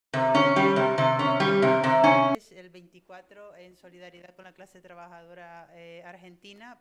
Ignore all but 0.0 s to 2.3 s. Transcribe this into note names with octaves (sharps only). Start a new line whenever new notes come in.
C3
C#4
G3
C3
C3
C#4
G3
C3
C3
C#4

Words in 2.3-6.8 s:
es el 24 en solidaridad con la clase trabajadora eh, argentina,